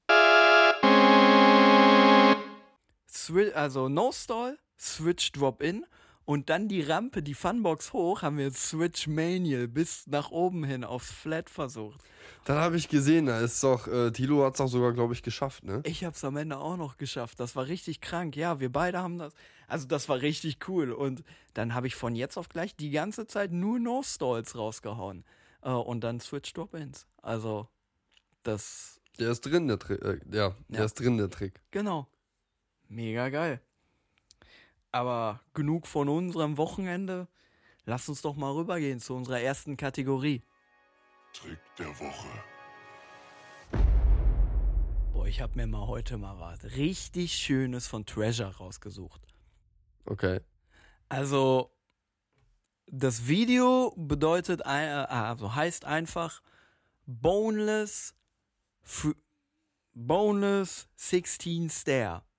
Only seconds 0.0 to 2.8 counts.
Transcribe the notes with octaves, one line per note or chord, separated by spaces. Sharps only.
F4 G#4 D5 E5 F5
G#3 C4 C#4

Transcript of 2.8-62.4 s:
also No Stall, Switch Drop In und dann die Rampe, die Funbox hoch, haben wir Switch Manual bis nach oben hin aufs Flat versucht. Dann habe ich gesehen, da ist doch, äh, Tilo hat's auch sogar, glaube ich, geschafft, ne? Ich hab's am Ende auch noch geschafft. Das war richtig krank. Ja, wir beide haben das. Also das war richtig cool. Und dann habe ich von jetzt auf gleich die ganze Zeit nur No Stalls rausgehauen. Äh, und dann Switch Drop-Ins. Also das, Der ist drin, der Trick. Äh, ja, der Ja. ist drin, der Trick. genau. Mega geil. Aber genug von unserem Wochenende. Lass uns doch mal rübergehen zu unserer ersten Kategorie. Trick der Woche. Boah, ich hab mir mal heute mal was richtig Schönes von Treasure rausgesucht. Okay. Also, das Video bedeutet, ein- äh, also heißt einfach Boneless, Boneless 16 Stair.